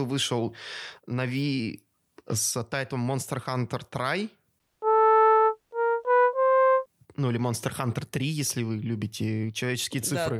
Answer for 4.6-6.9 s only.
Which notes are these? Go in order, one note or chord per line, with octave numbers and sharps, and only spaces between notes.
A4
A#4
B4
C5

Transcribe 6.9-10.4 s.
ну или Monster Hunter 3, если вы любите человеческие цифры.